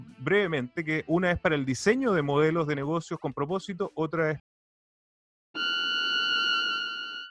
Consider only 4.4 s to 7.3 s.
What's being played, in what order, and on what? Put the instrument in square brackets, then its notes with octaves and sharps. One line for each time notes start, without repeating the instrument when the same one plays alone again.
[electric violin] F6 F#6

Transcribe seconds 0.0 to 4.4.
brevemente, que una es para el diseño de modelos de negocios con propósito, otra es